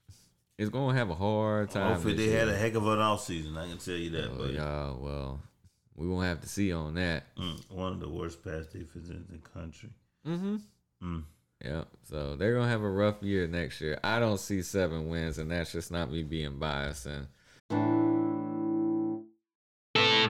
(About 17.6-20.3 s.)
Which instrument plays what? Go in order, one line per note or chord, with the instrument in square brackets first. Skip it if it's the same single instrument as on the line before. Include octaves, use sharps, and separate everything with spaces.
[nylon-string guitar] A2 E3 D4
[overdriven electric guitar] A2 A4 [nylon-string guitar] C3 B3